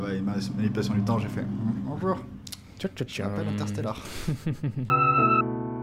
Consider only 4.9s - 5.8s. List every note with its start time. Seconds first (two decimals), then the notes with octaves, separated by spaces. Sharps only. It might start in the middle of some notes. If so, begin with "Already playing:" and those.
Already playing: C#2 B2 B3 E6
5.18 B2 A3 E4